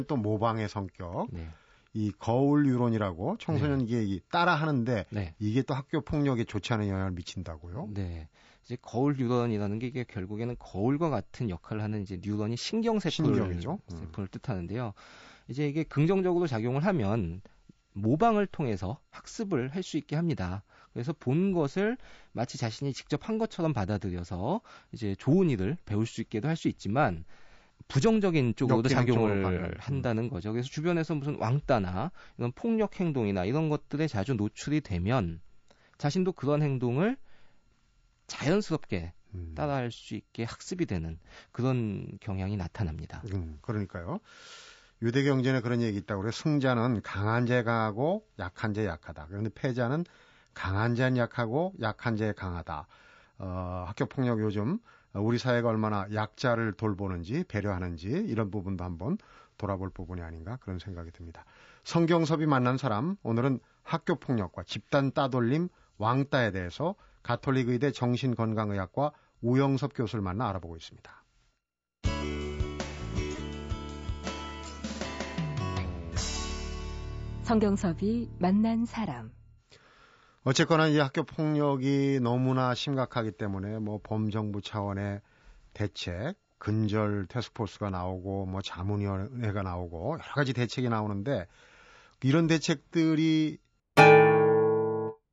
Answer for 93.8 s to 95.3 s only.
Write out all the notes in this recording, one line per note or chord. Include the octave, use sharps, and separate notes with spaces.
A2 D#3 A4 D5 G5 G#5